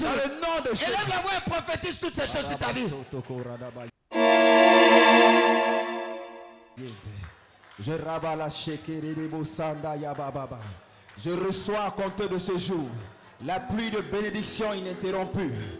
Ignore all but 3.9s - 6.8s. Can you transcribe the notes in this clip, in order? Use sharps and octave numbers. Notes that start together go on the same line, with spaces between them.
A#3 E4 F4 C#5 A5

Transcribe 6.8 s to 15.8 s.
Je rabats la shekerebo sanda yabababa. Je reçois à compter de ce jour la pluie de bénédiction ininterrompue.